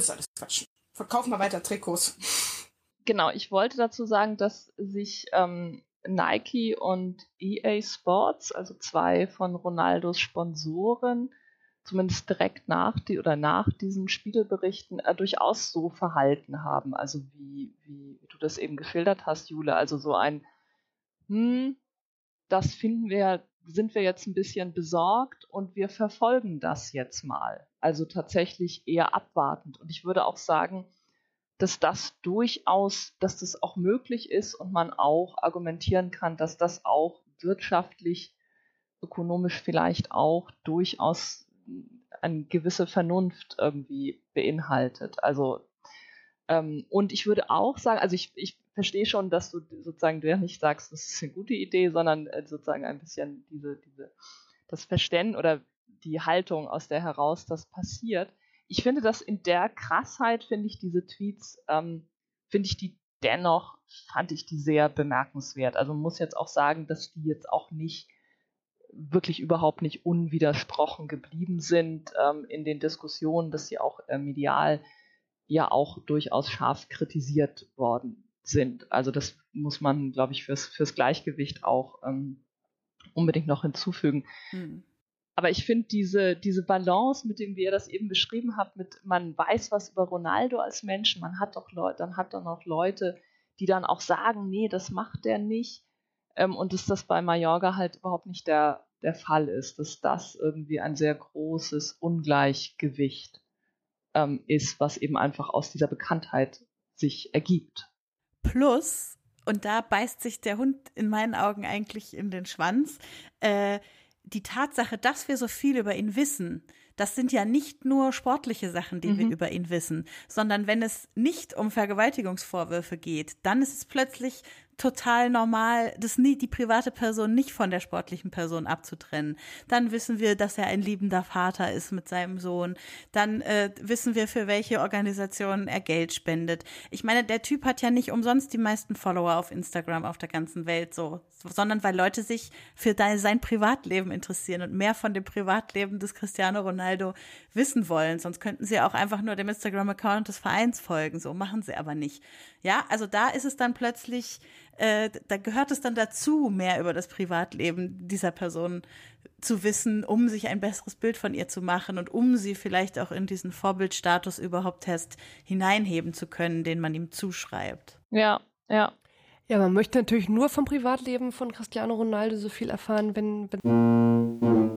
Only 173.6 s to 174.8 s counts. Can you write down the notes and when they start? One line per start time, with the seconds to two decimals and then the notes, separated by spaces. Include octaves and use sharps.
173.65 A#2
174.41 A#2
174.51 A2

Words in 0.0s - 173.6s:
ist alles Quatsch. Verkauf mal weiter Trikots. Genau, ich wollte dazu sagen, dass sich ähm, Nike und EA Sports, also zwei von Ronaldos Sponsoren, zumindest direkt nach die oder nach diesen Spiegelberichten äh, durchaus so verhalten haben. Also wie, wie, wie du das eben geschildert hast, Jule. Also so ein, hm, das finden wir, sind wir jetzt ein bisschen besorgt und wir verfolgen das jetzt mal. Also tatsächlich eher abwartend. Und ich würde auch sagen, dass das durchaus, dass das auch möglich ist und man auch argumentieren kann, dass das auch wirtschaftlich, ökonomisch vielleicht auch durchaus eine gewisse Vernunft irgendwie beinhaltet. Also ähm, und ich würde auch sagen, also ich, ich verstehe schon, dass du sozusagen du ja nicht sagst, das ist eine gute Idee, sondern äh, sozusagen ein bisschen diese, diese, das Verständnis oder die Haltung, aus der heraus das passiert ich finde das in der Krassheit, finde ich diese Tweets, ähm, finde ich die dennoch, fand ich die sehr bemerkenswert. Also muss jetzt auch sagen, dass die jetzt auch nicht wirklich überhaupt nicht unwidersprochen geblieben sind ähm, in den Diskussionen, dass sie auch äh, medial ja auch durchaus scharf kritisiert worden sind. Also das muss man, glaube ich, fürs, fürs Gleichgewicht auch ähm, unbedingt noch hinzufügen. Mhm. Aber ich finde diese, diese Balance, mit dem, wie ihr das eben beschrieben habt, mit man weiß was über Ronaldo als Mensch, man hat doch Leute, dann hat dann auch Leute, die dann auch sagen, nee, das macht der nicht. Ähm, und dass das bei Mallorca halt überhaupt nicht der, der Fall ist, dass das irgendwie ein sehr großes Ungleichgewicht ähm, ist, was eben einfach aus dieser Bekanntheit sich ergibt. Plus, und da beißt sich der Hund in meinen Augen eigentlich in den Schwanz, äh, die Tatsache, dass wir so viel über ihn wissen, das sind ja nicht nur sportliche Sachen, die mhm. wir über ihn wissen, sondern wenn es nicht um Vergewaltigungsvorwürfe geht, dann ist es plötzlich total normal, das nie, die private Person nicht von der sportlichen Person abzutrennen. Dann wissen wir, dass er ein liebender Vater ist mit seinem Sohn. Dann äh, wissen wir, für welche Organisationen er Geld spendet. Ich meine, der Typ hat ja nicht umsonst die meisten Follower auf Instagram auf der ganzen Welt so, sondern weil Leute sich für sein Privatleben interessieren und mehr von dem Privatleben des Cristiano Ronaldo Ronaldo wissen wollen. Sonst könnten sie auch einfach nur dem Instagram-Account des Vereins folgen. So machen sie aber nicht. Ja, also da ist es dann plötzlich, äh, da gehört es dann dazu, mehr über das Privatleben dieser Person zu wissen, um sich ein besseres Bild von ihr zu machen und um sie vielleicht auch in diesen Vorbildstatus überhaupt erst hineinheben zu können, den man ihm zuschreibt. Ja, ja. Ja, man möchte natürlich nur vom Privatleben von Cristiano Ronaldo so viel erfahren, wenn wenn